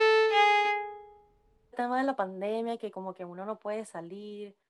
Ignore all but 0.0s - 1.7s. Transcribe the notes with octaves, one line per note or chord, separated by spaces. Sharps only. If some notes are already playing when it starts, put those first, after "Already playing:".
Already playing: A4
G#4